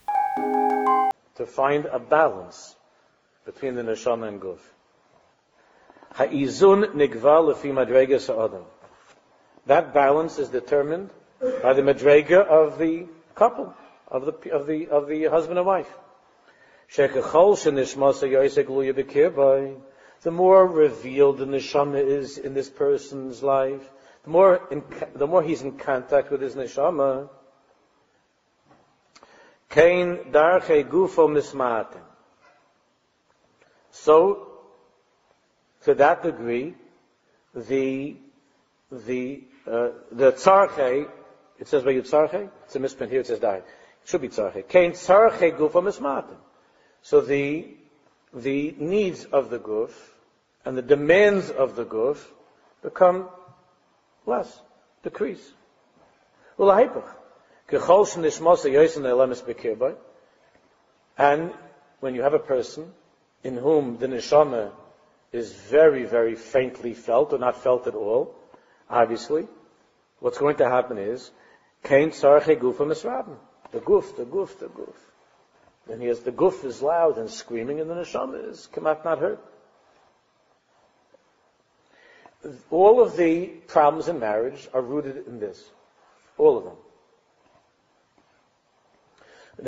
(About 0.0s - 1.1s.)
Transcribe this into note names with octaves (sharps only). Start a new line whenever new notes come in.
G#5
G5
C4 D#4 G#4 G5
G#5
G5
C6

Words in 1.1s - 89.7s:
to find a balance between the neshama and guf. Ha'izun lefi madrega sa'adam. That balance is determined by the madrega of the couple, of the of the of the husband and wife. The more revealed the neshama is in this person's life, the more in, the more he's in contact with his neshama. Kain darche gufo mismaten. So, to that degree, the the uh, the tzarche, it says by tzarche, it's a misprint here. It says die. It should be tzarche. Kain tzarche gufo mismaten. So the, the needs of the guf and the demands of the guf become less, decrease. And when you have a person in whom the neshama is very, very faintly felt or not felt at all, obviously, what's going to happen is. The guf, the guf, the guf. Then he has the guf is loud and screaming, and the neshama is kamat not heard. All of the problems in marriage are rooted in this. All of them. In